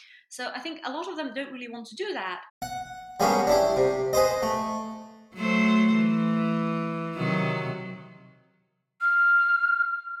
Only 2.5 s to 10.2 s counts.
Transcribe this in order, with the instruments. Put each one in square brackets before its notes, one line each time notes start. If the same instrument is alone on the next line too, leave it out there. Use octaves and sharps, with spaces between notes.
[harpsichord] F#5
G3 G#3 A#3 B3 C#4 D4
D4 E4 G4
C3
G#4 B4 C5 D#5
A3
[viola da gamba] F#3 A3 C5
E3
C3 D#3 F#3
[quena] F6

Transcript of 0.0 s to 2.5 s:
So I think a lot of them don't really want to do that.